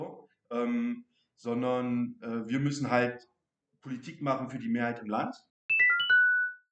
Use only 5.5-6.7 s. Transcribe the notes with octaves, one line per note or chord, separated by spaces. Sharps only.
E7
B6
F6
F#7
F#6